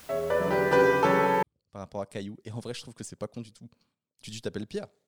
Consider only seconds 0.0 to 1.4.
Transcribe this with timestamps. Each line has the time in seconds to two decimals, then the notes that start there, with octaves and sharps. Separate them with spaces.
0.09 E2 C#5 E5
0.30 B4 D5
0.40 D3 F#3
0.51 G4 B4
0.71 C#3 G4 B4
1.03 F#3 C#4 A4 C#5